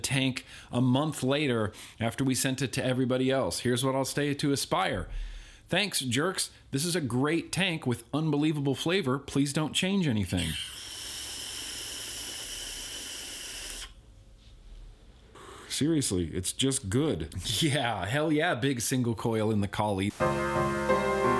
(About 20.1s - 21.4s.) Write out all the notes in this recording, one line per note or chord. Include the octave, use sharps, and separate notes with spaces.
C#2 C5
C#2
G3 C5
B2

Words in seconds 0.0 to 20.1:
tank a month later after we sent it to everybody else. Here's what I'll say to Aspire. Thanks, jerks. This is a great tank with unbelievable flavor. Please don't change anything. Seriously, it's just good. Yeah, hell yeah, big single coil in the Kali.